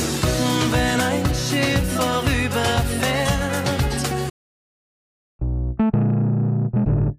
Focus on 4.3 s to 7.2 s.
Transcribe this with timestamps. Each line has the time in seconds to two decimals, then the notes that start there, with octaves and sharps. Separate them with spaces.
5.41 B1
5.79 A3
5.93 A#2 D3 G#3
6.73 B2 G#3
6.86 G1 A2 D3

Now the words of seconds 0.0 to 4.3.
Wenn ein Schiff vorüberfährt,